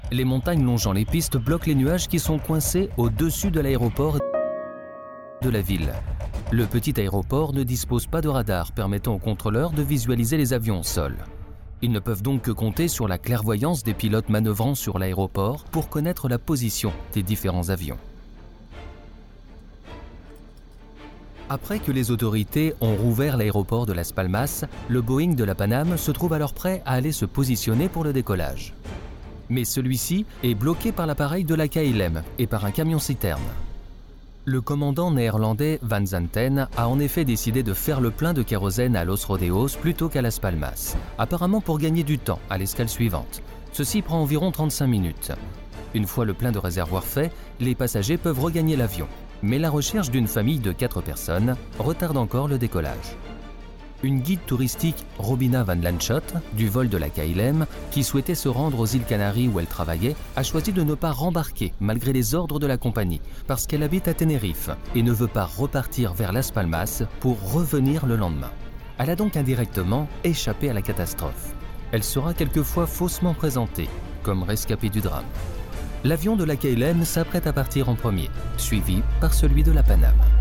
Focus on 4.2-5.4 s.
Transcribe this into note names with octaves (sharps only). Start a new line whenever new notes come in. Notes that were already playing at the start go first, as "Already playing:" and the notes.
Already playing: C#5
D#5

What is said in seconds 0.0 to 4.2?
les montagnes longeant les pistes bloquent les nuages qui sont coincés au-dessus de l'aéroport et